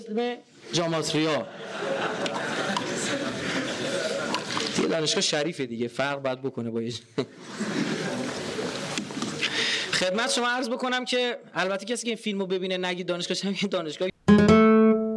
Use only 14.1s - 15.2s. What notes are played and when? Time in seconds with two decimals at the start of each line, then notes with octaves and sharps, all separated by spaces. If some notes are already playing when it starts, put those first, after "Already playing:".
14.28 G#3
14.38 G#3
14.48 A3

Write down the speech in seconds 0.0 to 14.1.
اسم جاماتریا. دیگه دانشگاه شریفه دیگه فرق باید بکنه با خدمت شما عرض بکنم که البته کسی که این فیلمو ببینه نگی دانشگاه هم دانشگاه